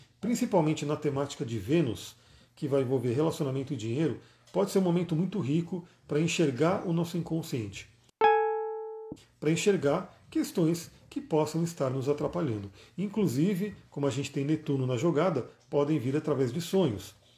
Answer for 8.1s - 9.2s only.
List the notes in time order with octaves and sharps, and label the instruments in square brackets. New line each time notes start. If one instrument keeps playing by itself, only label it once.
[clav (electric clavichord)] A4 G#5